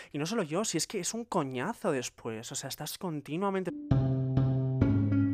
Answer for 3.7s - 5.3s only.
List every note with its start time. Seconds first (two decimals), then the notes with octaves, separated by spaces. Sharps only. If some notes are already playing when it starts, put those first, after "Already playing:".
Already playing: D4
3.91 C3
4.37 C3
4.81 G#2 C#4
5.12 C#4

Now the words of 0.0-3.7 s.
Y no solo yo, si es que es un coñazo después, o sea, estás continuamente